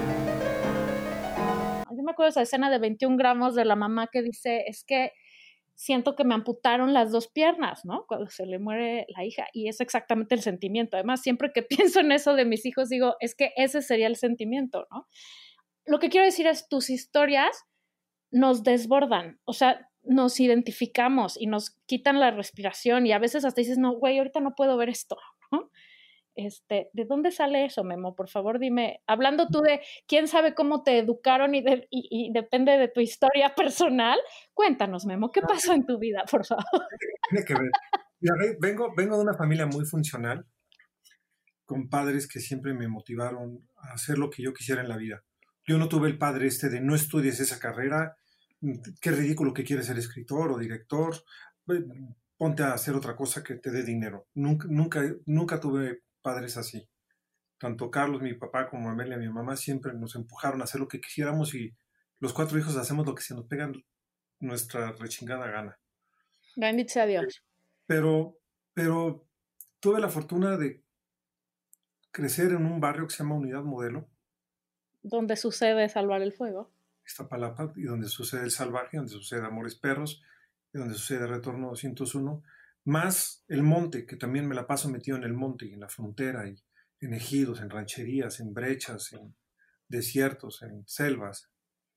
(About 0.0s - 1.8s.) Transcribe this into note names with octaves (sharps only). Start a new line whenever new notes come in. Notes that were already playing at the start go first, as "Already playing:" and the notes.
Already playing: C#2 C3 D#3 A3
E5
D#5
C5
C#5
D#2 C#3 G#3 C5
C5
C#5
D#5
E5
F#5
F#2 E3 G#3 G#5
F#5
E5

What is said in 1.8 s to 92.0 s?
Yo me acuerdo esa escena de 21 gramos de la mamá que dice, es que siento que me amputaron las dos piernas, ¿no? Cuando se le muere la hija. Y es exactamente el sentimiento. Además, siempre que pienso en eso de mis hijos, digo, es que ese sería el sentimiento, ¿no? Lo que quiero decir es, tus historias nos desbordan, o sea, nos identificamos y nos quitan la respiración y a veces hasta dices, no, güey, ahorita no puedo ver esto, ¿no? Este, ¿De dónde sale eso, Memo? Por favor, dime. Hablando tú de quién sabe cómo te educaron y, y, depende de tu historia personal, cuéntanos, Memo, ¿qué pasó en tu vida, por favor? Tiene que ver. vengo, vengo de una familia muy funcional, con padres que siempre me motivaron a hacer lo que yo quisiera en la vida. Yo no tuve el padre este de no estudies esa carrera, qué ridículo que quieres ser escritor o director, ponte a hacer otra cosa que te dé dinero. Nunca, nunca, nunca tuve padres así. Tanto Carlos, mi papá, como Amelia, mi mamá, siempre nos empujaron a hacer lo que quisiéramos y los cuatro hijos hacemos lo que se nos pega nuestra rechingada gana. Bendito a Dios. Pero, pero tuve la fortuna de crecer en un barrio que se llama Unidad Modelo. Donde sucede Salvar el Fuego. Palapa y donde sucede El Salvaje, donde sucede Amores Perros, y donde sucede Retorno 201 más el monte, que también me la paso metido en el monte y en la frontera, y en ejidos, en rancherías, en brechas, en desiertos, en selvas.